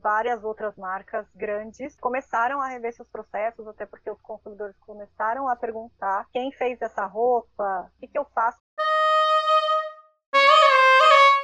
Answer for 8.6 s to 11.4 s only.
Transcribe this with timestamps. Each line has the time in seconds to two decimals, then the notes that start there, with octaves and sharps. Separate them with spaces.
8.79 D#5
10.34 C#5
10.51 D#5
10.62 C#5
10.72 C5
11.00 D#5
11.11 C#5